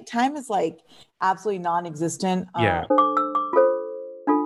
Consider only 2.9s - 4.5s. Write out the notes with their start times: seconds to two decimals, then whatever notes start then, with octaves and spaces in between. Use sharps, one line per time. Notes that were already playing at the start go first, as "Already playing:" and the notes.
Already playing: D4 A4 C5
2.98 D6
3.17 E6
3.35 D6
3.53 F4 A4 C5
4.27 D4 F4 A4